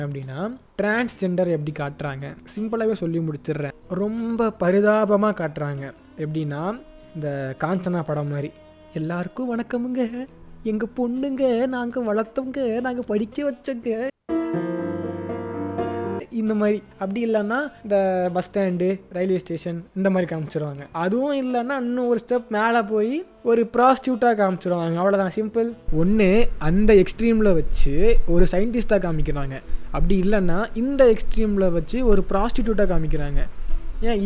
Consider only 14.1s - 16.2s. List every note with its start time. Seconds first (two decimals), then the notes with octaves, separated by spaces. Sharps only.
14.29 A#3 E4
14.53 F3
14.78 G2
15.03 A#3
15.29 A#3
15.54 G2
15.78 A#3 F4
16.04 G3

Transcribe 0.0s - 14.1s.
அப்படின்னா டிரான்ஸ்ஜெண்டர் எப்படி காட்டுறாங்க? சிம்பிளாகவே சொல்லி முடிச்சிடுறேன். ரொம்ப பரிதாபமாக காட்டுறாங்க. எப்படின்னா இந்த காஞ்சனா படம் மாதிரி. எல்லாருக்கும் வணக்கமுங்க. எங்கள் பொண்ணுங்க நாங்கள் வளர்த்தவங்க நாங்கள் படிக்க வச்சவங்க